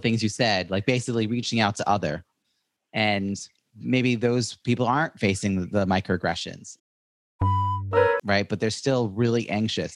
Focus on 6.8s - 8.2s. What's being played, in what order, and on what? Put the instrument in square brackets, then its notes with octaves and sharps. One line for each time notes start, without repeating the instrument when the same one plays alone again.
[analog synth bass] G2 [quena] B5
[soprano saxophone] A#4 [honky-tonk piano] B4 E6 [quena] C#5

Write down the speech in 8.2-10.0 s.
right but they're still really anxious